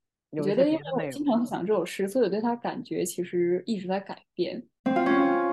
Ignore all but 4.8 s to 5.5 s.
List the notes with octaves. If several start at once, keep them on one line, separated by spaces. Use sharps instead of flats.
C4
F4
C#4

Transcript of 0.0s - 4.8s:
我觉得因为我经常想这首诗，所以我对它感觉其实一直在改变。